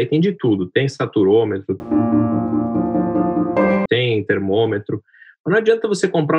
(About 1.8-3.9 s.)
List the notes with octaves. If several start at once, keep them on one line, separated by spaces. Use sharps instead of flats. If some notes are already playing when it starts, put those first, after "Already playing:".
Already playing: A#2 F3
A#2
A#2
F3
A#2
F3
F3
F3
F3
G3 C5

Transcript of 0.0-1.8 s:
tem de tudo. Tem saturômetro,